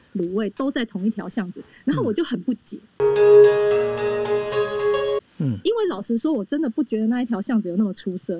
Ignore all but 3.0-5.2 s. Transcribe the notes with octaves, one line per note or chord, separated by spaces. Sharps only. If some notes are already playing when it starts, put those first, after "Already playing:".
Already playing: C#3 A#4
G#3
G#3
A#2
G#3
G#3
G#3 C#5
G#3
C#5